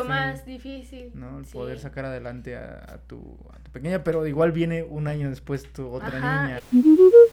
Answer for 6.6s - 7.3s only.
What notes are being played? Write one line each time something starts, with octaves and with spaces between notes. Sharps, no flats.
B3
D#4
F#4
A#4